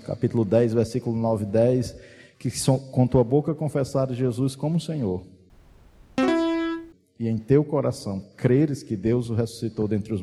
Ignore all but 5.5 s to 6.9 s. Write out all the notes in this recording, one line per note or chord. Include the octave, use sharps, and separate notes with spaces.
C4
F#4
E4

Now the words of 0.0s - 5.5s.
capítulo 10, versículo 9 e 10, que com tua boca confessares Jesus como Senhor,